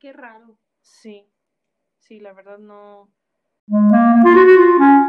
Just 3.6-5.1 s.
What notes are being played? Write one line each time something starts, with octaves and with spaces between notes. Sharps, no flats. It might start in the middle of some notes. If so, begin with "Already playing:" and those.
G#3
A#3
A#3
F4
F#4
F#4
F4
C#4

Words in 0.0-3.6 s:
Qué raro. Sí, sí, la verdad no.